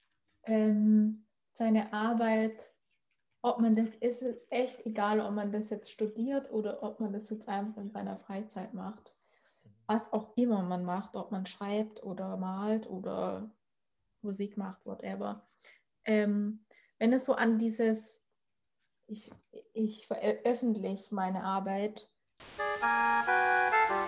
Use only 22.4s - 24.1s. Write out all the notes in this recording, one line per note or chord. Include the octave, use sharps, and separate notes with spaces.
G#4 D5
A#3 A#4 G#5
F#4 B4 G5 G#5
A4 F5 A5
G3 F4 G4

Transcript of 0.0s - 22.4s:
ähm, seine Arbeit, ob man das ist, echt egal, ob man das jetzt studiert oder ob man das jetzt einfach in seiner Freizeit macht. Was auch immer man macht, ob man schreibt oder malt oder Musik macht, whatever. Ähm, wenn es so an dieses, ich, ich veröffentliche meine Arbeit,